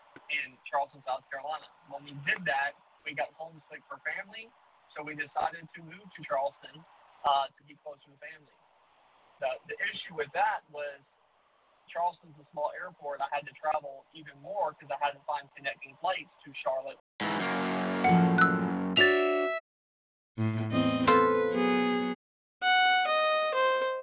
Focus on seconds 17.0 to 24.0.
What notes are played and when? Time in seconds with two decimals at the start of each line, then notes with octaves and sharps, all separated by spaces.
17.21 G#2 E3
17.40 F#2 A#3
18.04 A2 F3 F#5
18.38 E6 F#6
18.97 D4 F#4 C#5 E5 A6 F7
20.38 A2
20.71 E2 C4 D#5
21.07 F4 A4 B4 C5
21.50 F#3 B3 G#4
22.62 F#5
23.07 D#5
23.54 C5